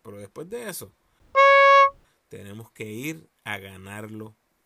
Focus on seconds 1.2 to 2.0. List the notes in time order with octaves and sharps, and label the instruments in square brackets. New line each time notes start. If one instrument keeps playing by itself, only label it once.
[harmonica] C#5